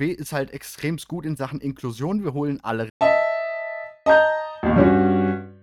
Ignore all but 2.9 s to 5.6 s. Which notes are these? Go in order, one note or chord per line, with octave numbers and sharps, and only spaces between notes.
D#5 E5 A5
D#5 A5 A#5 G6
A1 D#2
G2 C#4 F#4